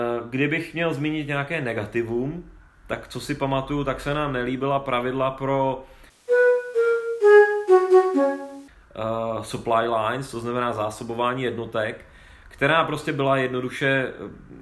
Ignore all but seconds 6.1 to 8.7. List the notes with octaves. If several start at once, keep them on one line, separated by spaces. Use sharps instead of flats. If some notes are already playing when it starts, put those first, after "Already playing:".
B4
A#4
G#4
F#4
F#4
C#4